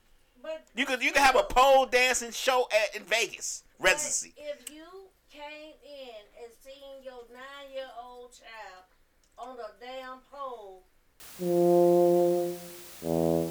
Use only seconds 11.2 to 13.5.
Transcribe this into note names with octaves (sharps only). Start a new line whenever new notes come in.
F3
E2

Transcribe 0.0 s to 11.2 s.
But you could you could have a pole dancing show at in Vegas residency. If you came in and seen your nine-year-old child on a damn pole,